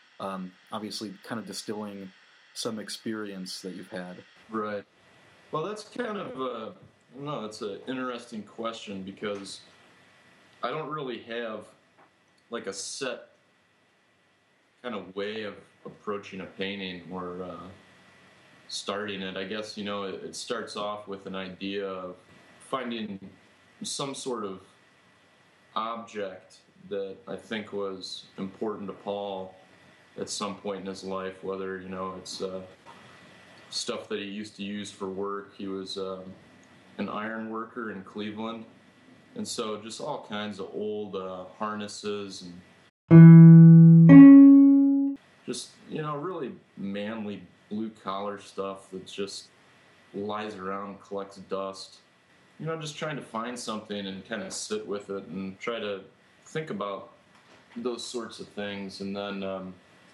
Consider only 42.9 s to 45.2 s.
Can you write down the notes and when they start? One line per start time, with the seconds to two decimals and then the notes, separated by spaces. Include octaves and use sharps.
43.11 E3
44.09 C#4